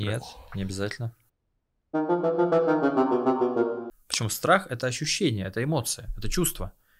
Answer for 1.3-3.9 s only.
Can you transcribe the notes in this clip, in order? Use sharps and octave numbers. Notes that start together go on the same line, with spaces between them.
D#3
F3
E3
F3
E3
D#3
C#3
C3
B2
C3
B2
A#2